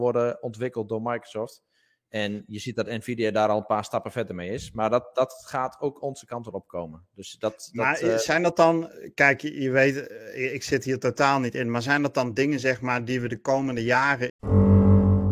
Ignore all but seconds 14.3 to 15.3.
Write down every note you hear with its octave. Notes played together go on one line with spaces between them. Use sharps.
G1 F#2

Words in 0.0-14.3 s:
worden ontwikkeld door Microsoft. En je ziet dat Nvidia daar al een paar stappen verder mee is. Maar dat, dat gaat ook onze kant erop komen. Dus dat, maar dat, uh... zijn dat dan, kijk, je, weet, eh, ik zit hier totaal niet in. Maar zijn dat dan dingen, zeg maar, die we de komende jaren